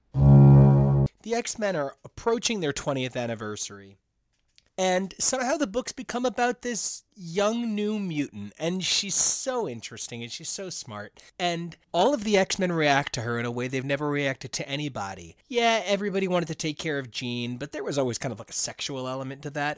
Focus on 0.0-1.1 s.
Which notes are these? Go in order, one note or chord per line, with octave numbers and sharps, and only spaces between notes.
C#2